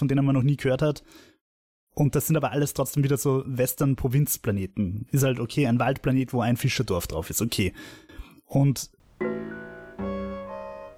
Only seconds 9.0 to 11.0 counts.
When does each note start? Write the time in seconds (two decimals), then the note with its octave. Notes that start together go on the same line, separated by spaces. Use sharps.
9.21 A1 E4 F#4 B4 A#6
9.51 F#6
9.99 C2 G2 G3 G4 C#5
10.47 C#5 D#5 A5 C6